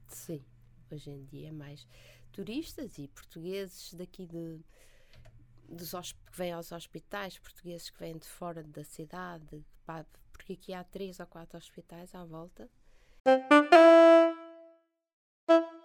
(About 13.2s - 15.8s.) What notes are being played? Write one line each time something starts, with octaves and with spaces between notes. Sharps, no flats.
C4
D4
F4
E4
E4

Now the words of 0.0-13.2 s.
Sim, hoje em dia é mais turistas e portugueses daqui de dos que vêm aos hospitais, portugueses que vêm de fora da cidade, porque aqui há três ou quatro hospitais à volta,